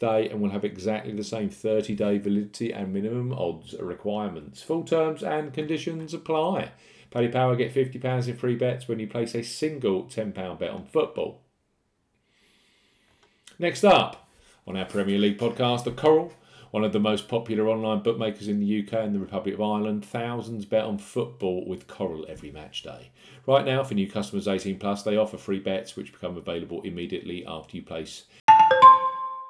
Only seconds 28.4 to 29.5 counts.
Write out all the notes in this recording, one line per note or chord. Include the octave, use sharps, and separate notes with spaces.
A5
A5
C5
C6